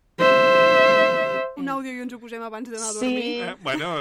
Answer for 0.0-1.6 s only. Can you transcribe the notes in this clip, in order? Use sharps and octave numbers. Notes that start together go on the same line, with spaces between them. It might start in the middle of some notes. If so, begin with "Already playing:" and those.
C5 E5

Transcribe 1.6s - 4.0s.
un àudio i ens ho posem abans d'anar a Sí. dormir? Eh, bueno,